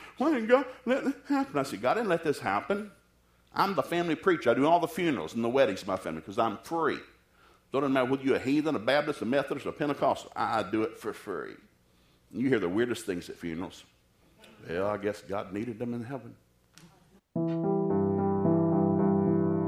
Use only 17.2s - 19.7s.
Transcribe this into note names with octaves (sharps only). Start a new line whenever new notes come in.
E3
G3
G2
G3
E3
G2
G2
E3